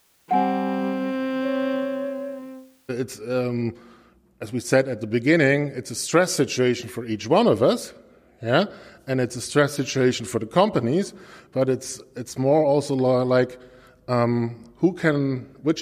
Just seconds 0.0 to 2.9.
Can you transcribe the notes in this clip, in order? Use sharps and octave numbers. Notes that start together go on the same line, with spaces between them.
G3 C4 F#5 G#5
C#5